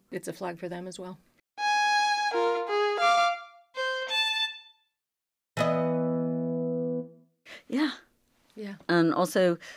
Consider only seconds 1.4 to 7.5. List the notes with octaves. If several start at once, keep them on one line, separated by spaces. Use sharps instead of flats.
G#5
F4 A#4
G#4
F5 D6
C5
A5
E3 B3 D#5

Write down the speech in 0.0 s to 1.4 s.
It's a flag for them as well.